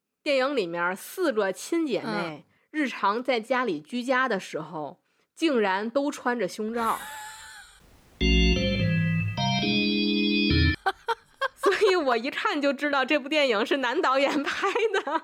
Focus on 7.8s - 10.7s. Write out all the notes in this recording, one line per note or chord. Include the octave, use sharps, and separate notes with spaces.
A#1 F3 A3 C#4 F#4
A2 G3 C5
G#2 E3
C3 G3 D#5 F5 A#5
G#3 D4 E4 G#4
E2 A#2 D3 C4 D#4